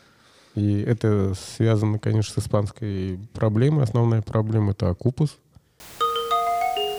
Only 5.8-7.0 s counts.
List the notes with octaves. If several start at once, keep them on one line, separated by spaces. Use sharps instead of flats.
A#4 D#6
A#4
F5 D#6
F5
F#5
G#4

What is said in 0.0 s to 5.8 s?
И это связано, конечно, с испанской проблемой. Основная проблема— это окупус,